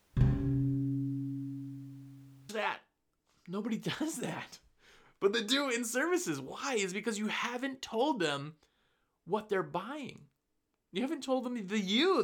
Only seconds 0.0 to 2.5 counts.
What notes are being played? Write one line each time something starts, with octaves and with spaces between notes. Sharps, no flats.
C3 C#4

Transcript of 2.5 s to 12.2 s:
that? Nobody does that. But they do in services. Why? Is because you haven't told them what they're buying. You haven't told them the U,